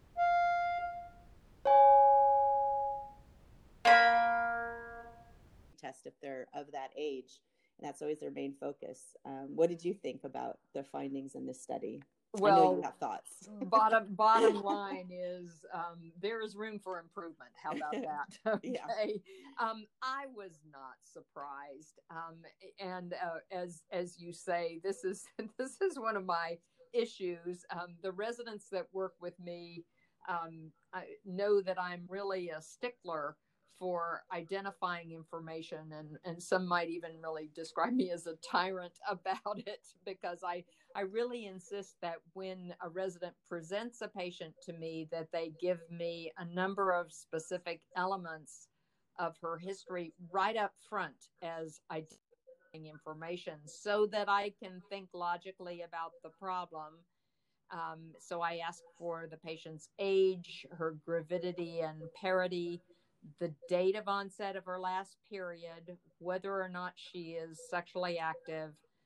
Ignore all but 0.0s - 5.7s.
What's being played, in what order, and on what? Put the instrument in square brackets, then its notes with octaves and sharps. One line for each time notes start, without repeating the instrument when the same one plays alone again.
[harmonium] F5
[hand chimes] C#5 G#5
[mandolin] A#3 B5